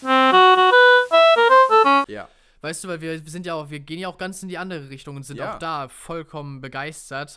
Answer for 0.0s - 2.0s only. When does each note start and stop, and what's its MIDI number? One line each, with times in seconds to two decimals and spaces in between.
0.05 0.31 60
0.33 0.53 66
0.56 0.67 66
0.72 1.00 71
1.12 1.32 76
1.37 1.47 70
1.50 1.63 72
1.71 1.82 69
1.85 1.99 61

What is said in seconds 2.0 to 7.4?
Ja. Weißt du, weil wir sind ja auch, wir gehen ja auch ganz in die andere Richtung und sind auch da vollkommen begeistert.